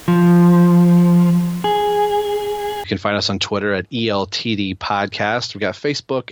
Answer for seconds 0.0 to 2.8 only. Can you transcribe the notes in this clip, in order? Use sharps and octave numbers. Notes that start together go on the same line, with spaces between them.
F3
G#4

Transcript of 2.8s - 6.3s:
can find us on Twitter at ELTD Podcast. We've got Facebook,